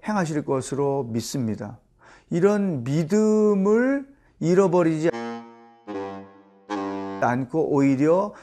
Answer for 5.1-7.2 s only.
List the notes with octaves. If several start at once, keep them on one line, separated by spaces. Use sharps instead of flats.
A#2
G#2
G2
G#2
G2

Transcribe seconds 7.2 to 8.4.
않고 오히려